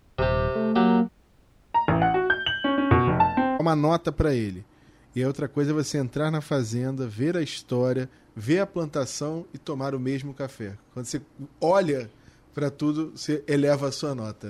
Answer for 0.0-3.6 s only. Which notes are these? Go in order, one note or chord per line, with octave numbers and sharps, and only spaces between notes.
D#1 C3 G4
D#1
A3
F#3 A#3 G4
A#5
A1
F#5
F#4
G6
F#7
C#4
C#4
B2
F1
A5
C4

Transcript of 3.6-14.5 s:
uma nota para ele. E a outra coisa é você entrar na fazenda, ver a história, ver a plantação e tomar o mesmo café. Quando você olha para tudo, você eleva a sua nota,